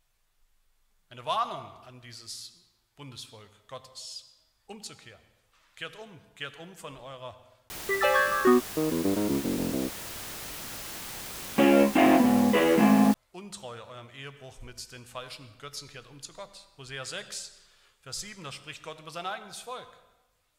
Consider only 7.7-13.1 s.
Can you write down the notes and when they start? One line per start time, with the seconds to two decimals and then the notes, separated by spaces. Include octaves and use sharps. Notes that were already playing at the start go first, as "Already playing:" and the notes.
7.89 G4 B6
8.01 C5 D5 G#5 D6 E6 A6
8.14 C#6 D6 G6 G#6
8.32 D6
8.45 B3 F#4
8.77 D#3
8.91 E2
9.04 G2
9.16 G#2
9.29 C#2
9.44 F#1
9.57 F1
9.73 C2
11.58 G#3 C#4 F4 G#4 C#5
11.95 C4 D#4 F4 C5 E5 F5
12.20 G#2 B3
12.53 E4 G#4 B4
12.78 G#3 A3 C4